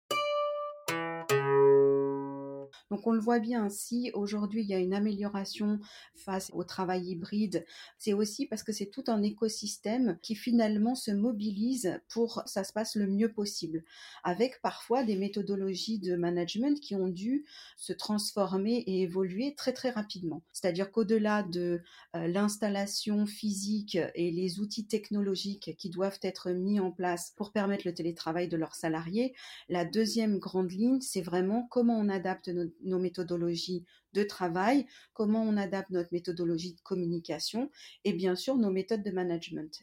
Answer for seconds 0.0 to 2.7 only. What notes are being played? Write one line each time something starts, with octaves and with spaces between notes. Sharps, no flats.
D5
E3
C#3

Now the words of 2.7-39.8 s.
Donc on le voit bien, si aujourd'hui il y a une amélioration face au travail hybride, c'est aussi parce que c'est tout un écosystème qui finalement se mobilise pour que ça se passe le mieux possible, avec parfois des méthodologies de management qui ont dû se transformer et évoluer très très rapidement. C'est-à-dire qu'au-delà de euh, l'installation physique et les outils technologiques qui doivent être mis en place pour permettre le télétravail de leurs salariés, la deuxième grande ligne, c'est vraiment comment on adapte nos méthodologies de travail, comment on adapte notre méthodologie de communication et bien sûr nos méthodes de management.